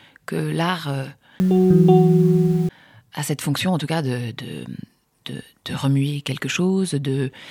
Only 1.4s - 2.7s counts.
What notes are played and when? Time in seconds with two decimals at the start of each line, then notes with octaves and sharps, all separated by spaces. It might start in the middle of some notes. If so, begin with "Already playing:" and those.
Already playing: F#3
1.51 F#4
1.70 E3
1.88 F#4